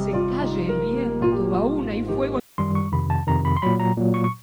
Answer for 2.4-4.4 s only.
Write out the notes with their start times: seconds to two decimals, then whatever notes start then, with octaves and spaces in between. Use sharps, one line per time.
2.58 F#2 D#3 G3 C6
2.75 C#6
2.92 F2 C3 D#3 B5
3.10 A5
3.27 F2 C3 D#3 A#5
3.45 B5
3.57 C6
3.62 A#2 F#3 B5
3.80 A#5
3.97 A#2 F#3
4.14 C#6
4.24 C#6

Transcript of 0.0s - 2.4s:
se calle el viento, aún hay fuego